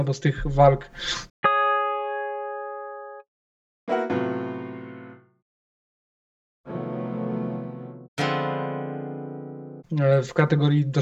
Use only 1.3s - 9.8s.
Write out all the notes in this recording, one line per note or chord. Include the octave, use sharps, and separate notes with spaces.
G#4 C#5 D#6
A#3 B3 E4 F#4 A#4 F#5
A2 C3 F#3 B3 F4
C3 D#3 F3 F#3 A3 B3
D3 F3 G#3 B3 C4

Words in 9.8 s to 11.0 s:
w kategorii do